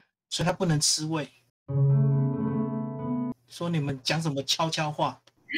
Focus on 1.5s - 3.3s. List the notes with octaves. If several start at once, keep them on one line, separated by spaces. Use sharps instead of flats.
C#3
A3
B3
A3
B3
A3
B3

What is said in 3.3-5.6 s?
说你们讲什么悄悄话。